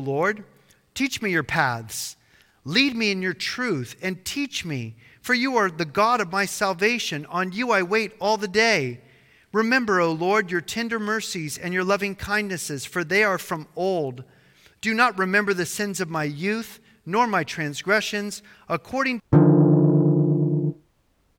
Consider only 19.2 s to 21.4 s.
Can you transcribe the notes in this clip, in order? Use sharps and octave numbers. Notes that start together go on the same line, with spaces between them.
D3 D#3 F3